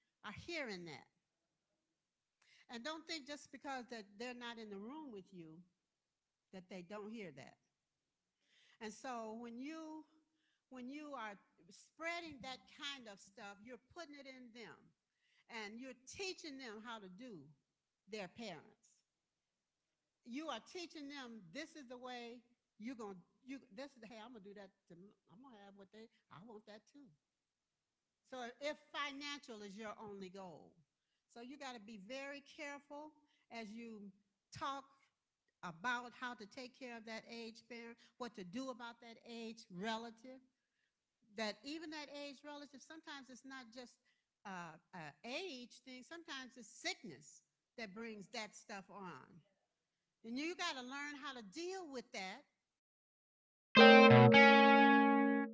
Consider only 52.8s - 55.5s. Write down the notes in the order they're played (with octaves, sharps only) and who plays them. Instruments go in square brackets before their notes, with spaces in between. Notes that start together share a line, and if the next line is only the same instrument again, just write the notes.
[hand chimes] A3 A#4 C#5 [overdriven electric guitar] C5 G5
[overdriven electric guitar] B2
C#4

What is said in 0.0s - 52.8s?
are hearing that. And don't think just because that they're not in the room with you that they don't hear that. And so when you when you are spreading that kind of stuff, you're putting it in them and you're teaching them how to do their parents. You are teaching them this is the way you're going to you this is hey, I'm to do that to, I'm to have what they I want that too. So if financial is your only goal. So you got to be very careful as you talk about how to take care of that age parent, what to do about that age relative. That even that age relative, sometimes it's not just uh, a age thing. Sometimes it's sickness that brings that stuff on, and you got to learn how to deal with that